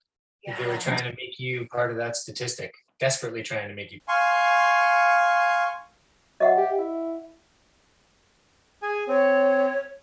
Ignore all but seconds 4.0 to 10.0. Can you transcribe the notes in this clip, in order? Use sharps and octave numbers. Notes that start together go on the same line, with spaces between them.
F5 G#5 C6 C#6
F#3 D#5 E5 F#5
G4
E4
G#4 G#5
C4 C#5